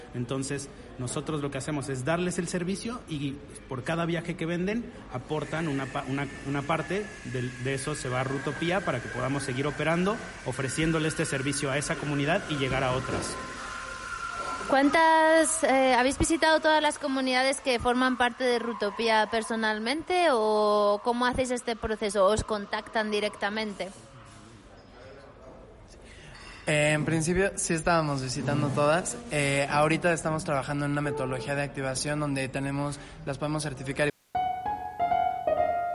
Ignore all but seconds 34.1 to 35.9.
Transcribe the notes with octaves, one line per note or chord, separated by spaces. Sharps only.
F#5
G#5
F5
F#5
D#5
F5